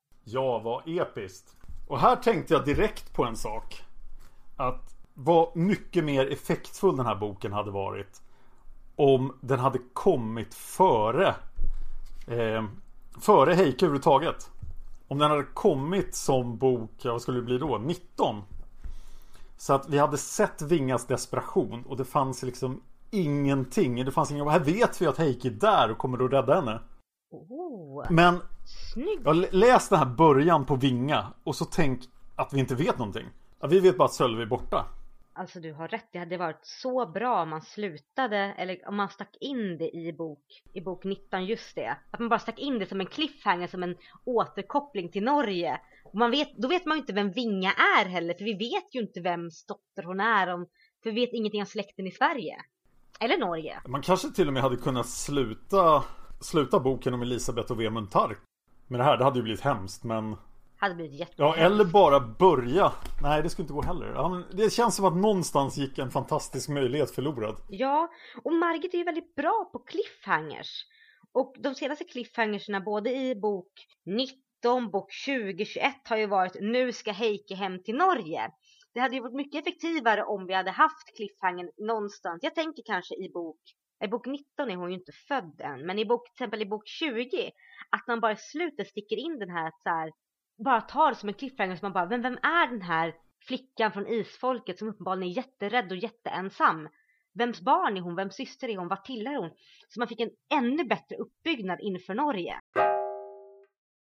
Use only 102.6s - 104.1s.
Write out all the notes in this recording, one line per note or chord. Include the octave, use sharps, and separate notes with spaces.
G4 C5 D#5 F5 G#5